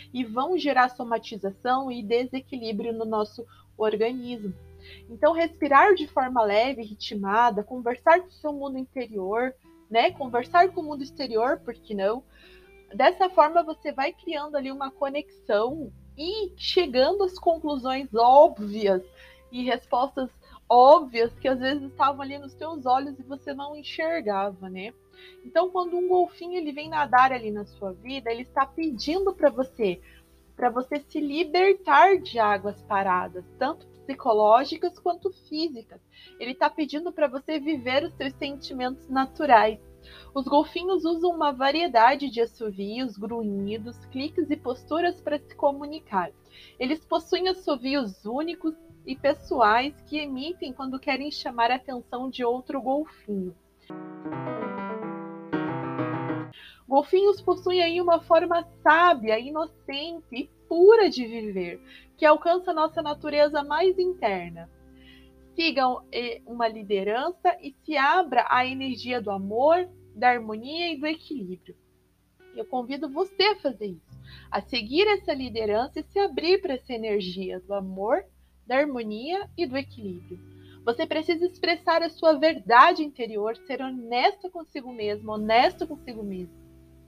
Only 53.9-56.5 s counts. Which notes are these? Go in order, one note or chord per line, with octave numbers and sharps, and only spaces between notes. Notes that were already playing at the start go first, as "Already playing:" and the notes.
Already playing: D#3 F#3
D#3
C3 E3
B3 D#4
A3
G3 B3
G3
A3
E3 G3
D#3 F#3
C3 E3
C3 E3
B2 D#3
C3 E3
B2 D#3